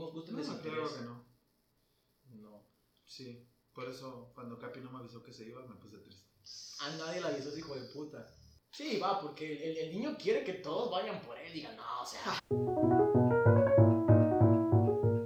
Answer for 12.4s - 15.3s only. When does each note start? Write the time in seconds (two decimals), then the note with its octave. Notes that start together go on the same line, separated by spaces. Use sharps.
12.51 B2 G#4
12.67 F#4
12.76 D#4
12.82 B2 E4
12.91 F#4
12.99 G#4
13.14 B2
13.31 A#4
13.46 A#2 B4
13.56 C#5
13.67 C#5
13.77 A#2 E4
14.08 A#2 D#4
14.31 F#4
14.40 A#2 E4
14.72 A#2 F#4
14.87 G#4
15.03 A#2 A#4